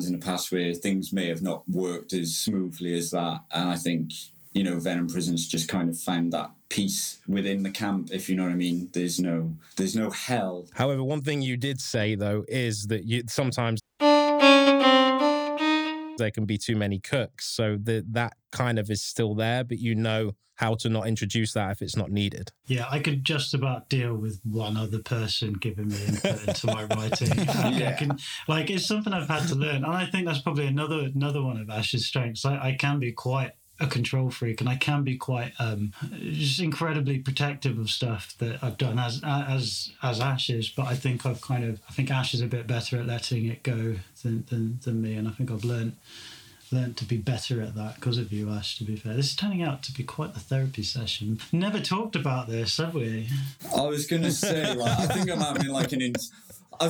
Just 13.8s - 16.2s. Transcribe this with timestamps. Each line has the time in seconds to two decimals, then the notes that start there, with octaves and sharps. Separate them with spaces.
14.01 D4
14.40 C#4
14.80 C4
15.19 D4
15.59 D#4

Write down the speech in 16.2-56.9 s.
there can be too many cooks, so that that kind of is still there, but you know how to not introduce that if it's not needed. Yeah, I could just about deal with one other person giving me input into my writing. I Yeah. can, like it's something I've had to learn, and I think that's probably another another one of Ash's strengths. I, I can be quite a control freak, and I can be quite um, just incredibly protective of stuff that I've done as as as Ash is. But I think I've kind of I think Ash is a bit better at letting it go than than, than me, and I think I've learned learned to be better at that because of you, Ash. To be fair, this is turning out to be quite the therapy session. Never talked about this, have we? I was gonna say, like, I think I'm having like an. In- I